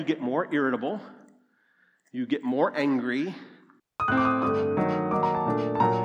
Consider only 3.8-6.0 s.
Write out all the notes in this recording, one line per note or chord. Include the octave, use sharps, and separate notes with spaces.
D#6
A2 A3 C4 F#6
D6
D#6
G2 D3 A3 D#6
D#3 F#3 A3 D#4
D#3 F#3 A#3 D6
A#5
A5
A#2 A3 D4
A5
A#2 F#3 A#3 A#5